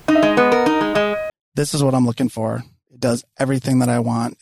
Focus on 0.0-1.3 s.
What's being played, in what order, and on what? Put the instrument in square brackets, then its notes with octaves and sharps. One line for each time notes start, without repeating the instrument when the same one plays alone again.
[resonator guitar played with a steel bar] D#4 [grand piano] D#5
[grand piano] E5
[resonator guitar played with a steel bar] G#3 [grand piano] D#5
[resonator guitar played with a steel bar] B3
A#4
D#4
G#3
[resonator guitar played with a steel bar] G#3 [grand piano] D#5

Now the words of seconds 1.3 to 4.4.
this is what I'm looking for. It does everything that I want.